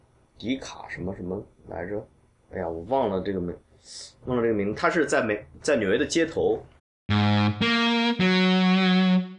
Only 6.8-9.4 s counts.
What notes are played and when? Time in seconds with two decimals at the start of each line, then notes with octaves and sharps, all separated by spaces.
7.10 G#2
7.62 A#3
8.20 F#3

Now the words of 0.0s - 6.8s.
迪卡什么什么来着？哎呀，我忘了这个名，忘了这个名字。他是在美在纽约的街头，